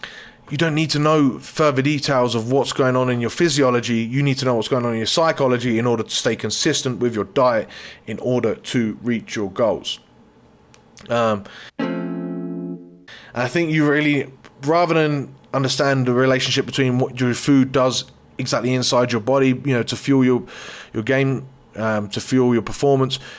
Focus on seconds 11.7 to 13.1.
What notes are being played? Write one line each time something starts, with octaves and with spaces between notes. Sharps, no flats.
F3 A3 C4 C#4